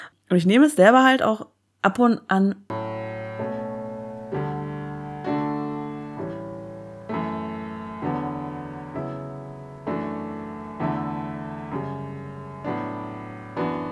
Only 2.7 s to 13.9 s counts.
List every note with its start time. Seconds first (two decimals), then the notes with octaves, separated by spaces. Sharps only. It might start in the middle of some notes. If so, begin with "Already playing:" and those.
Already playing: A2 F#3 C#4 F#4
3.39 B2 A3 C#4 F#4
4.32 D2 D3 G3
5.24 D3 A3 D4 F#4
6.17 A2 E3 G3 C#4
7.09 F#2 E3 A3
8.02 E2 D3 F#3 B3
8.94 C#3 F#3 B3 E4
9.87 F#2 E3 A3 D4 F#4
10.80 E2 D3 A3 E4
11.71 F#2 C#3 G3
12.65 A2 F#3 B3 D4
13.56 F#2 E3 B3 D4 F#4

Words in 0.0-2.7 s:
Und ich nehme es selber halt auch ab und an